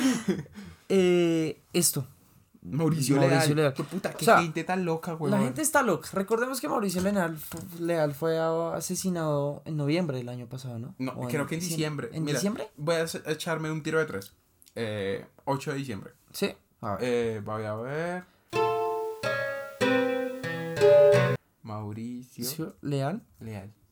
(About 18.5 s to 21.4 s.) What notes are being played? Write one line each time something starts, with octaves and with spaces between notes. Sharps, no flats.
F4 A4
C#4 D#5
C4 G4 B4
E3
D3 G#4
C3 F#3 B3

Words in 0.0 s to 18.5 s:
Eh, esto. Mauricio, Mauricio Leal. Leal. Qué puta, qué O sea, gente tan loca, weón. La gente está loca. Recordemos que Mauricio Leal, fu- Leal fue asesinado en noviembre del año pasado, ¿no? No, O creo que en diciembre. ¿En Mira, diciembre? Voy a echarme un tiro de tres. Eh, 8 de diciembre. Sí. A ver. Eh, voy a ver.